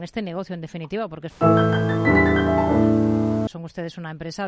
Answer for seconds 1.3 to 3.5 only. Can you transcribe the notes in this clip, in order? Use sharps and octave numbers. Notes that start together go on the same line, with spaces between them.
A2 E3 A3 E6
G6
G6
A6
E2 D3 G3 B6
B6
A6
G6
E5
A5
A2 A3 D4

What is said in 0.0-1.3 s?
este negocio en definitiva, porque